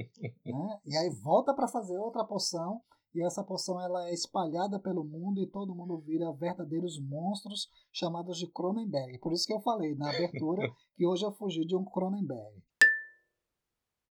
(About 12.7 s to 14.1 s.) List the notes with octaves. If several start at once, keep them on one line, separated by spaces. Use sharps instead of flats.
A6